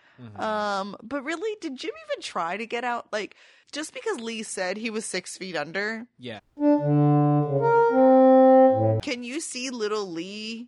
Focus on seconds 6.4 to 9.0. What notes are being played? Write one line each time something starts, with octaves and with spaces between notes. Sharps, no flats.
D4
D3
C#3
A#4
C4
A2